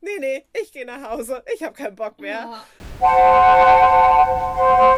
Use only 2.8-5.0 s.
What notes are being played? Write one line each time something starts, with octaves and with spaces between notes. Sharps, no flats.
C5 F#5 A5 C6
C5 F#5 C6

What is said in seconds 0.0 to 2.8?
nee, nee, ich gehe nach Hause, ich habe keinen Bock mehr. Ja,